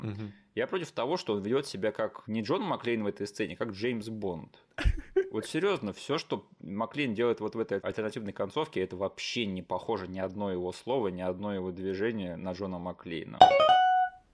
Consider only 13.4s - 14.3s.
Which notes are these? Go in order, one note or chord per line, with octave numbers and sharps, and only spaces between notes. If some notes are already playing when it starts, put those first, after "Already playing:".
F#5
C#5
D#5
F#5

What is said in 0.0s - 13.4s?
Угу. Я против того, что он ведет себя как не Джон Маклейн в этой сцене, как Джеймс Бонд. Вот серьезно, все, что Маклейн делает вот в этой альтернативной концовке, это вообще не похоже ни одно его слово, ни одно его движение на Джона Маклейна.